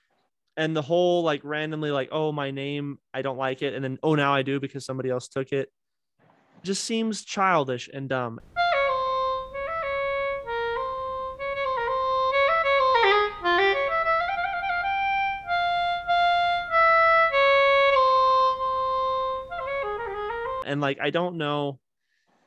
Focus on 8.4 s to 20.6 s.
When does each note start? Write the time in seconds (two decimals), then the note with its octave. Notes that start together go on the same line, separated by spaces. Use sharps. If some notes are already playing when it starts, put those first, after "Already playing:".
8.58 F5
8.73 C#5
8.89 C5
9.52 C#5
9.68 E5
9.83 C#5
10.45 A#4
10.77 C5
11.39 C#5
11.55 C#5
11.65 C5
11.77 A#4
11.88 C5
12.32 C#5
12.48 E5
12.64 C#5
12.80 C5
12.95 A#4
13.04 G4
13.12 G#4
13.42 F4
13.58 G4
13.74 C#5
13.89 E5
14.05 E5
14.21 F5
14.29 G5
14.37 F5
14.45 G5
14.53 F5
14.62 G5
14.70 F5
14.83 G5
15.45 F5
16.08 F5
16.70 E5
17.32 C#5
17.91 C#5
17.95 C5
18.58 C5
19.51 F5
19.60 C5
19.67 C#5
19.83 G#4
19.98 A#4
20.07 G4
20.14 G#4
20.30 A#4
20.46 C5